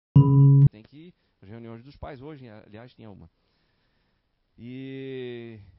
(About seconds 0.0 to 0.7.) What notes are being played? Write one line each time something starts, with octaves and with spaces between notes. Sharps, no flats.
C#3